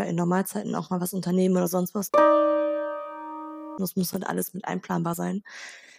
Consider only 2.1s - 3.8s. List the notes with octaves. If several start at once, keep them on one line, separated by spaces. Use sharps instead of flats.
D#4 D5